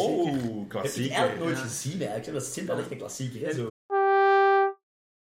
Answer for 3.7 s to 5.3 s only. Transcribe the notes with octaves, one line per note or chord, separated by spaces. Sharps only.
G4